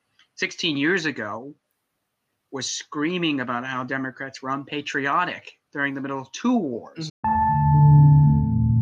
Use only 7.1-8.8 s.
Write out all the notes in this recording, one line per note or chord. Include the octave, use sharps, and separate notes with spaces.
A3 A5
D3
D3
C4
A3
A#2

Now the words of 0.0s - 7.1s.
16 years ago was screaming about how Democrats were unpatriotic during the middle of two wars.